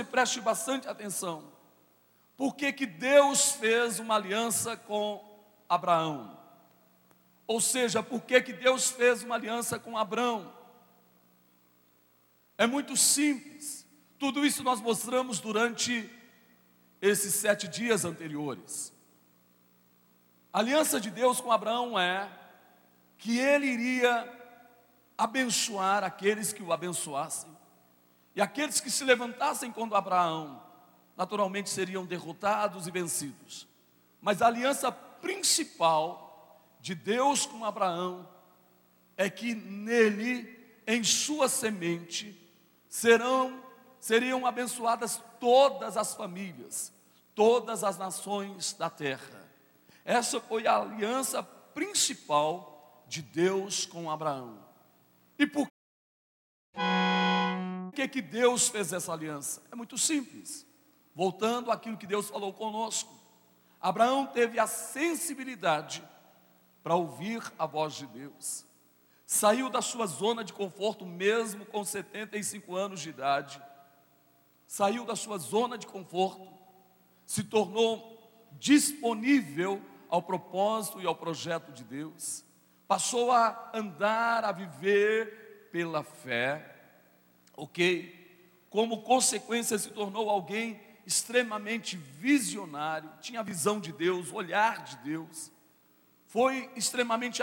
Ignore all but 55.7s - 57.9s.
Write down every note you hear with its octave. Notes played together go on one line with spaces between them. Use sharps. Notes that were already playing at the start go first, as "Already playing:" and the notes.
F#3 B4 G#5 C6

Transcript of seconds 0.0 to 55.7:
preste bastante atenção. Por que, que Deus fez uma aliança com Abraão? Ou seja, por que, que Deus fez uma aliança com Abraão? É muito simples. Tudo isso nós mostramos durante esses sete dias anteriores. A aliança de Deus com Abraão é que ele iria abençoar aqueles que o abençoassem, e aqueles que se levantassem contra Abraão, naturalmente seriam derrotados e vencidos. Mas a aliança principal de Deus com Abraão é que nele, em sua semente, serão seriam abençoadas todas as famílias, todas as nações da terra. Essa foi a aliança principal de Deus com Abraão. E por